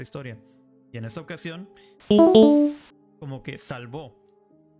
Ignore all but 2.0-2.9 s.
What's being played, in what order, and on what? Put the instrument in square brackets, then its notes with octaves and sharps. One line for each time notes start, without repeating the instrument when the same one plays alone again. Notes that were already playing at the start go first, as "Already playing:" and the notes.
[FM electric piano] G#3
E4
F#4
A3
D4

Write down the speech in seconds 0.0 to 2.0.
historia. Y en esta ocasión,